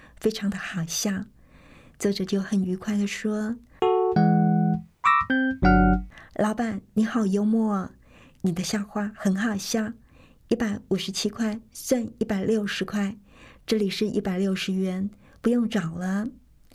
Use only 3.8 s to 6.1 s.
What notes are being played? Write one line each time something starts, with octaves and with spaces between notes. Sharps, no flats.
F#4 A4
E3 G#3 F#5
B5 C#6 D6 E6 A#6
C4 G6
G1 F#3 D4 F#5 F6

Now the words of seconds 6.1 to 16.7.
：“老板，你好幽默，你的笑话很好笑。一百五十七块算一百六十块，这里是一百六十元，不用找了。”